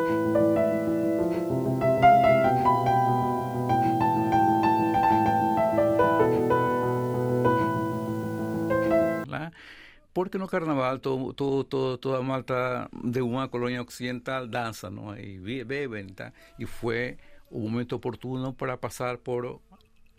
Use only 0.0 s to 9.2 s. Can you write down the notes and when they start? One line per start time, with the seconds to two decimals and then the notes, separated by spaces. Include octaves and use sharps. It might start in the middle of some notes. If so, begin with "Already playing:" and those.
Already playing: E3 B4
0.09 A2
0.25 A2
0.35 D5
0.40 E3
0.56 A2 E5
0.72 E3
0.87 E3
1.03 E3
1.19 F3
1.34 F3
1.50 C3
1.66 C3
1.81 C3 E5
1.97 C3
2.02 F5
2.12 C3
2.24 C3 E5
2.44 B2 G5
2.60 B2
2.65 B5
2.75 B2
2.86 B2 G5
3.07 B2
3.22 B2
3.38 B2
3.54 B2
3.69 A2 G5
3.85 E3
4.00 E3 A5
4.16 A2
4.32 A2 G5
4.47 A2
4.63 E3 A5
4.79 E3
4.94 E3 G5
5.03 A5
5.10 A2 G5
5.25 E3 G5
5.42 A2
5.57 E3 E5
5.73 A2
5.78 D5
5.89 A2
5.99 E3 B4
6.19 B2 A4
6.36 B2
6.50 B2 B4
6.67 B2
6.82 B2
6.98 B2
7.14 B2
7.29 B2
7.45 A2 B4
7.61 E3
7.76 E3
7.92 A2
8.08 A2
8.23 E3
8.39 A2
8.54 E3
8.70 A2 C5
8.86 A2 E5
9.01 E3